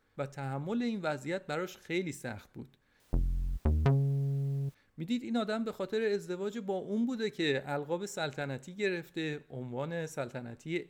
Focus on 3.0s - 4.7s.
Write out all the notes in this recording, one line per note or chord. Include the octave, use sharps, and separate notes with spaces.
F1
D#2
C#3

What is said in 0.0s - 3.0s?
و تحمل این وضعیت براش خیلی سخت بود.